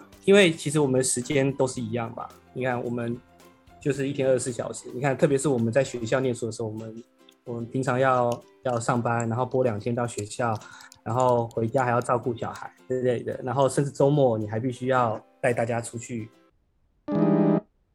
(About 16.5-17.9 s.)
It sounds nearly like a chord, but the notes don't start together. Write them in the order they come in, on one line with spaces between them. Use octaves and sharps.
D4 G#3 E3 D#4 G3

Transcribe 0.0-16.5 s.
因为其实我们时间都是一样吧。你看，我们就是一天二十四小时。你看，特别是我们在学校念书的时候，我们我们平常要要上班，然后播两天到学校，然后回家还要照顾小孩之类的，然后甚至周末你还必须要带大家出去